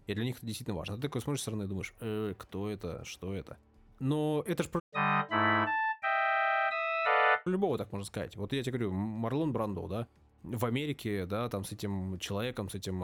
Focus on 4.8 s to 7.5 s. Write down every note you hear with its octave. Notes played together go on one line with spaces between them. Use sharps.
D3 G3 D#5 D#6
G#2 A3 E4 B5
A5
D#5 E5 G5
E5 D#6 E6
A4 B4 D5 D#5 F5 F#5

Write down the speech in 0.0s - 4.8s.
И для них это действительно важно. Ты такой смотришь со стороны и думаешь, э, кто это, что это? Но это же про